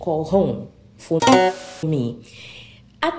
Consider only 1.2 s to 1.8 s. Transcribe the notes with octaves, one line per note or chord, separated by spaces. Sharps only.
A#4
C4
F#3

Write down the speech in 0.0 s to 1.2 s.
call home for